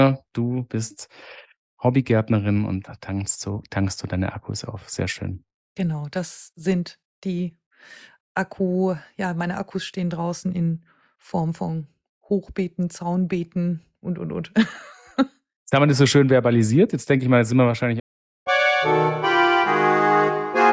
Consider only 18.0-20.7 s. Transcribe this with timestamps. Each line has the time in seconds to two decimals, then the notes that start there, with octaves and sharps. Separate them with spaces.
18.48 C#5 D5 F#5 C#6 D6
18.84 B2 D#3 A4
19.23 F4 G4 G5 B5
19.65 D#3 G#3 F#4 G#4
20.55 A#3 F4 F#4 G#4 C5 G#5